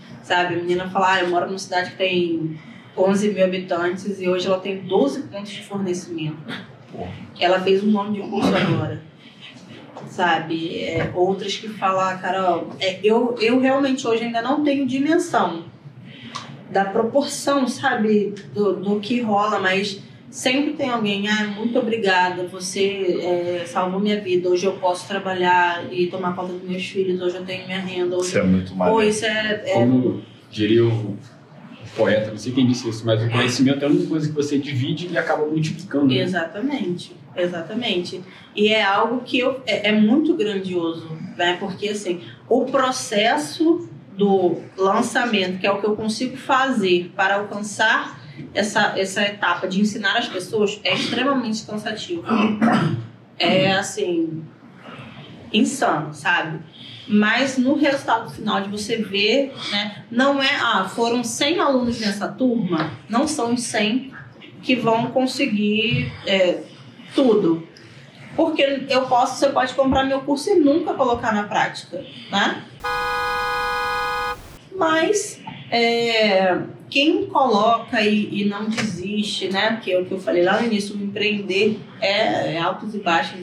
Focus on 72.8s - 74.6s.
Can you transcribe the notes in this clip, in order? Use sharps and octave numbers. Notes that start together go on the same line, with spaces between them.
B4 G#5 C6 D#6